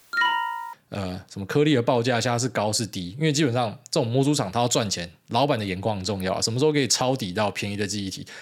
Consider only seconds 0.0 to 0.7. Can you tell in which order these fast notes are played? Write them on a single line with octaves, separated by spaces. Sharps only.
F6 A#6 B5 A#5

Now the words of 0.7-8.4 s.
呃，什么颗粒的报价现在是高是低？因为基本上这种模组厂它要赚钱，老板的眼光很重要。什么时候可以抄底到便宜的记忆体？